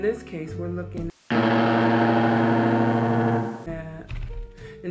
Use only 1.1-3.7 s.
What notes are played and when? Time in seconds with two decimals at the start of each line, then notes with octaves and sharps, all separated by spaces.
1.32 A#2 A3